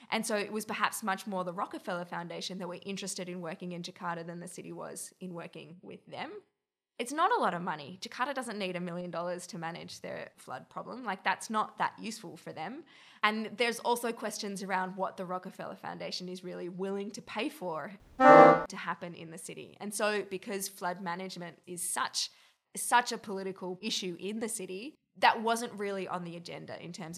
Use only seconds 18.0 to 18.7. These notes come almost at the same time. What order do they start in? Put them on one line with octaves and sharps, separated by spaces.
C4 D4 D#3 E3 A#3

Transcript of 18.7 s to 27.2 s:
to happen in the city. And so, because flood management is such such a political issue in the city, that wasn't really on the agenda in terms